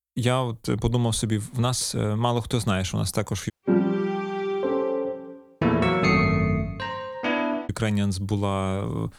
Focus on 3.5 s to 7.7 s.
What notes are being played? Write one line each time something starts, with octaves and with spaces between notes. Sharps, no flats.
F3 G3 G4
C#4 A4 C5
E2 A#2 E3 F3 A3 E4
F#3 A#3 C#6 E6
G#1 F#2 A3 D#6 C7 C#7
C5 A#5
B3 D4 E4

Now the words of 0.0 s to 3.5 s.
Я от подумав собі, в нас е, мало хто знає, що у нас також в